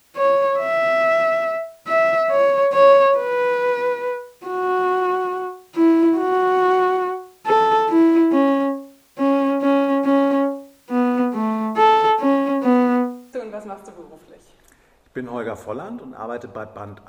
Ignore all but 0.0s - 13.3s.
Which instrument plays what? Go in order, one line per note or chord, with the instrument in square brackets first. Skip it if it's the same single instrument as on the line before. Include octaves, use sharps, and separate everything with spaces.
[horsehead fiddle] C#5
E5
E5
C#5
C#5
B4
F#4
E4
F#4
A4
E4
C#4
C#4
C#4
C#4
B3
A3
A4
C#4
B3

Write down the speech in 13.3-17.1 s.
du und was machst du beruflich? Ich bin Holger Volland und arbeite bei Brand